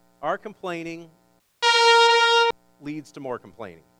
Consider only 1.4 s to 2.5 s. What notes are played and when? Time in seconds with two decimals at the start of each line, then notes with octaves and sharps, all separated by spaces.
1.63 A#4
2.09 A#4